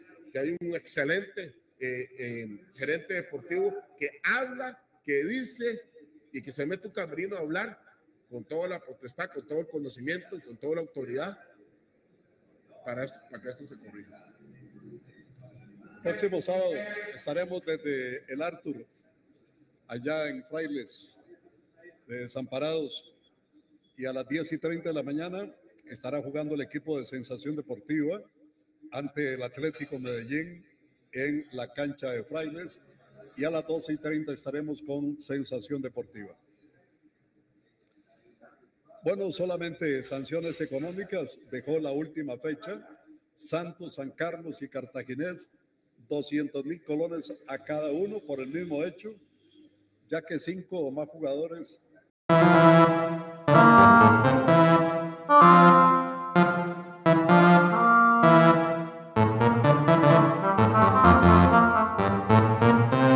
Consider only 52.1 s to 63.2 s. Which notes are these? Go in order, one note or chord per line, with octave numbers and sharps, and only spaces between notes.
E3
F3
E3
D3
E3 A#3
G2
A2
C3
E3
D4
F3 C4
F3
E3
F3 D4
A3
A#3
E3
A2
A#2
D3
E3
D3
E3 A3
G3
A2
A3
G2
C4
F2 A#3
F2
A3
A#3
A3
G2
A2
A#2
C3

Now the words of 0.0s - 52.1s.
que hay un excelente eh, eh, gerente deportivo que habla, que dice y que se mete un camerino a hablar con toda la potestad, con todo el conocimiento y con toda la autoridad para, esto, para que esto se corrija. Próximo sábado estaremos desde el Artur, allá en Frailes, de Desamparados, y a las 10 y 30 de la mañana estará jugando el equipo de Sensación Deportiva ante el Atlético Medellín en la cancha de Frailes, y a las 12 y 30 estaremos con Sensación Deportiva. Bueno, solamente sanciones económicas dejó la última fecha. Santos, San Carlos y Cartaginés, 200 mil colones a cada uno por el mismo hecho, ya que cinco o más jugadores